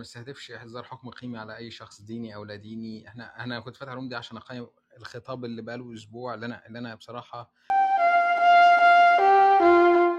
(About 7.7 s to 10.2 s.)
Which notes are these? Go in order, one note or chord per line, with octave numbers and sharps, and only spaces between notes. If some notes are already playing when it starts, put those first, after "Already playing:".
Already playing: G5
F5
F5
F5
G4
F4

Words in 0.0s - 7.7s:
بنستهدفش اصدار حكم قيمي على أي شخص ديني أو لا ديني. إحنا أنا كنت فاتح الروم دي عشان أقيم الخطاب اللي بقاله أسبوع اللي أنا اللي أنا بصراحة